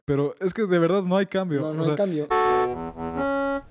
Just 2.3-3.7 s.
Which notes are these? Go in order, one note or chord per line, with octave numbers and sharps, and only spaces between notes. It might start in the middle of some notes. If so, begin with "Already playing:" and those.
Already playing: F#4 A4
B2
E2
E2
C#4